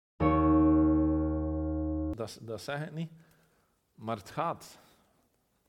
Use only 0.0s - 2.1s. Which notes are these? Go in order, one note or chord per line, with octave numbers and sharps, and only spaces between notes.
D#2 C#5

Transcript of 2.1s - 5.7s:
Dat, dat zeg ik niet. Maar het gaat.